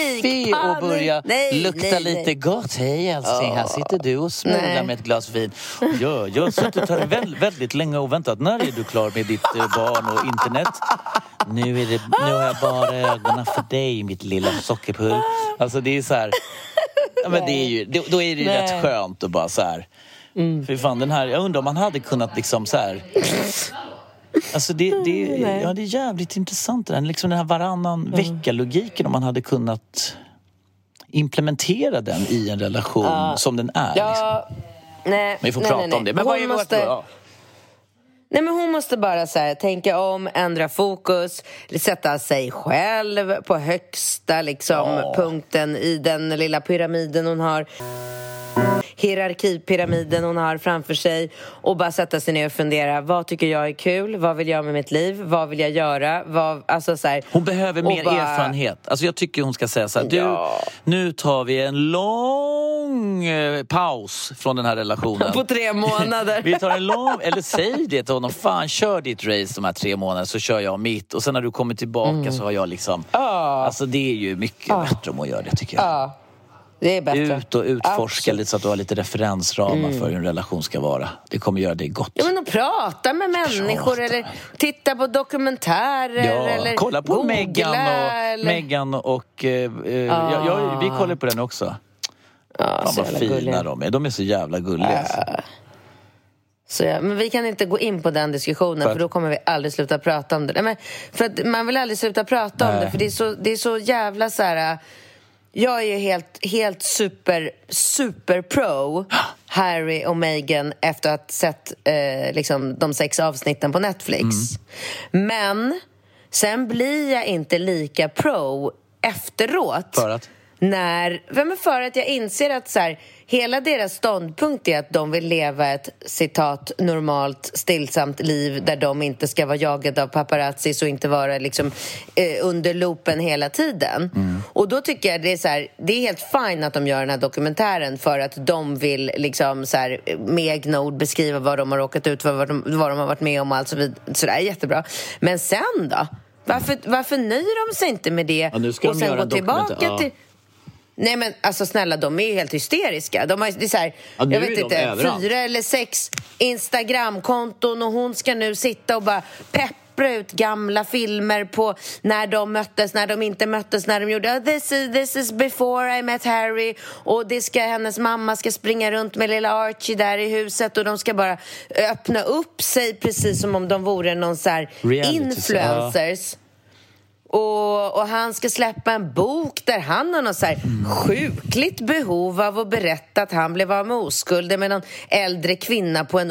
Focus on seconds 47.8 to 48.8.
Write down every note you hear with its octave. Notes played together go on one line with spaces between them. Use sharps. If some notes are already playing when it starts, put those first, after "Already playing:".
Already playing: B2
B2 G3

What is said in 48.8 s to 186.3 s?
hierarkipyramiden hon har framför sig och bara sätta sig ner och fundera, vad tycker jag är kul, vad vill jag med mitt liv, vad vill jag göra, vad, alltså så här, Hon behöver mer bara- erfarenhet. Alltså jag tycker hon ska säga så här, du, Ja. nu tar vi en lång eh, paus från den här relationen. På tre månader. Vi tar en lång, eller säg det till honom, fan kör ditt race de här tre månaderna så kör jag mitt och sen när du kommer tillbaka Mm. så har jag liksom... Alltså det är ju mycket bättre om att göra det tycker jag. Ja, det är bättre. Ut och utforska Absolut. Mm. lite så att du har lite referensramar för hur en relation ska vara. Det kommer göra dig gott. Ja, men att prata med människor Prata. eller titta på dokumentärer Ja, eller kolla på googla Meghan och, eller... Meghan och eh, eh, ja, ja, vi kollar på den också. Ja, Fan vad fina gulliga. de är. De är så jävla gulliga. alltså. Så ja, men vi kan inte gå in på den diskussionen För för, då kommer vi aldrig sluta prata om det. Nej, men för att man vill aldrig sluta prata om Nej. det för det är så, det är så jävla så här... Jag är ju helt, helt super, super pro Harry och Meghan efter att ha sett eh, liksom, de sex avsnitten på Netflix. Mm. Men sen blir jag inte lika pro efteråt. För att? När, vem är för att jag inser att så här, hela deras ståndpunkt är att de vill leva ett citat normalt stillsamt liv där de inte ska vara jagade av paparazzis och inte vara liksom, eh, under loopen hela tiden. Och då tycker jag det är så här, det är helt fine att de gör den här dokumentären för att de vill liksom så här, med egna ord beskriva vad de har råkat ut för, vad de, vad de har varit med om och allt så vidare. Så det är jättebra. Men sen då? Varför, varför nöjer de sig inte med det Ja, och de sen göra gå tillbaka ja. till Nej men alltså snälla, de är ju helt hysteriska. De har, det är så här, Ja, jag vet inte, överallt. fyra eller sex Instagramkonton och hon ska nu sitta och bara peppra ut gamla filmer på när de möttes, när de inte möttes, när de gjorde oh, this, is, this is before I met Harry och det ska, hennes mamma ska springa runt med lilla Archie där i huset och de ska bara öppna upp sig precis som om de vore någon så här Reality, influencers. Och, och han ska släppa en bok där han har något så här sjukligt behov av att berätta att han blev av med oskulden med någon äldre kvinna på en